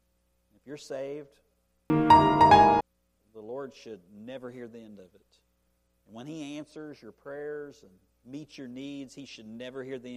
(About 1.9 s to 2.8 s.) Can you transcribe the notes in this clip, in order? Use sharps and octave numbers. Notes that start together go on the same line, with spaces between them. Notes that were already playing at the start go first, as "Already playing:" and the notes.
Already playing: D#3 A#3
A#5
A#5
G#5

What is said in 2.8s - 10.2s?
the Lord should never hear the end of it. And when He answers your prayers and meets your needs, He should never hear the